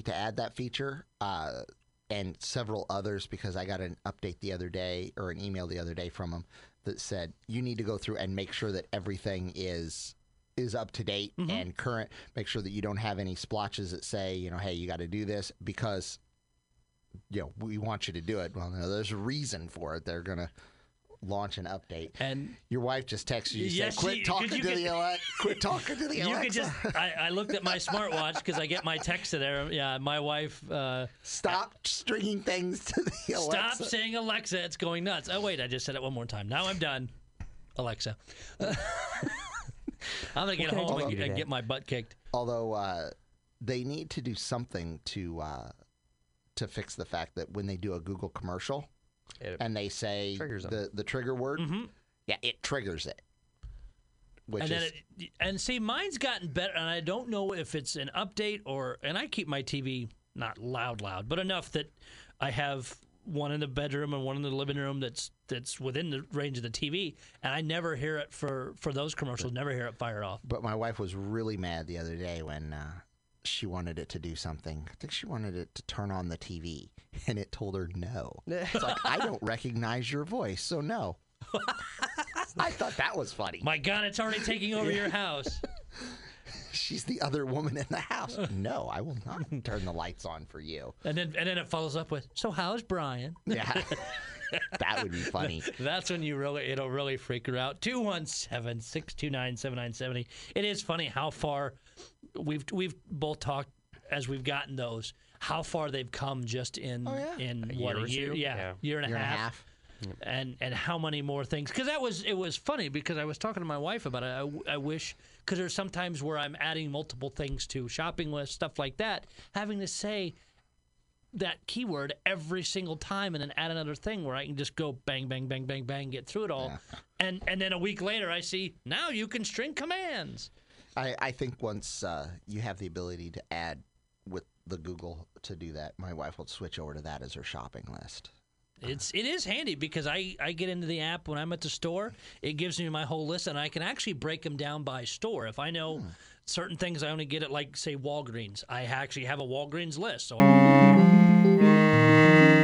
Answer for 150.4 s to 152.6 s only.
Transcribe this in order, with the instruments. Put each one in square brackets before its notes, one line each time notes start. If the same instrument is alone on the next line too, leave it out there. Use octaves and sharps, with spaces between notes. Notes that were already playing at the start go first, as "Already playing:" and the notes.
Already playing: [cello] C#3 [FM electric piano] G3
[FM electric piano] C4
D#4
G3
[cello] F3 [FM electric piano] G4
[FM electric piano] G#3
G#3
G4
[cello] D#3 [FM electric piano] G#3
[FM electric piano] D#4
A#2
D#4
F3
C#4